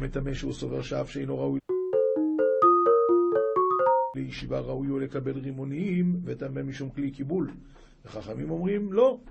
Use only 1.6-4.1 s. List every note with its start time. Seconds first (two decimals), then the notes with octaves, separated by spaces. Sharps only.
1.69 F#4
1.93 A4 C5
2.16 D#4
2.39 A4 C5
2.62 F4 D#6
2.86 A#4 C#5
3.09 F4
3.32 A4 C#5
3.56 F#4 C#6
3.71 D#6
3.79 C5
3.86 A#5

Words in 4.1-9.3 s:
לישיבה ראוי הוא לקבל רימונים וטמא משום כלי קיבול. וחכמים אומרים, לא,